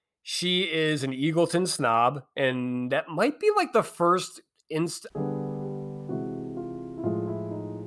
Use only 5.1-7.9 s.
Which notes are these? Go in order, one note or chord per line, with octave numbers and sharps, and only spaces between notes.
D3 G3 B3 G#4
G4
C3 E3 G#3 F#4
F4
E4
A2 F3 G#3 F4
E4
D#4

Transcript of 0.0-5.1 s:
she is an Eagleton snob, and that might be like the first inst.